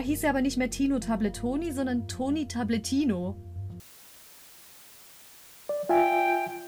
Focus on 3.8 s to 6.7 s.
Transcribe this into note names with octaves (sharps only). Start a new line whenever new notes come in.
D5
F4 E5 G5 G#5